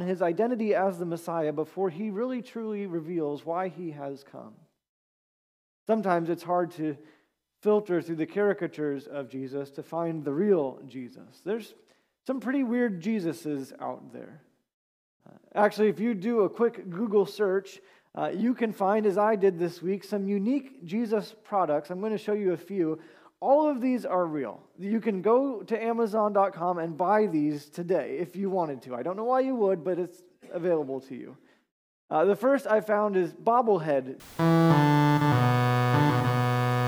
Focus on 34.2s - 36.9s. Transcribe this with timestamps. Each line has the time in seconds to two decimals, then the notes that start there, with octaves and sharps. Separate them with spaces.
34.39 E3
34.70 D3
35.21 D3
35.32 B2
35.94 D3
36.09 B2
36.24 B2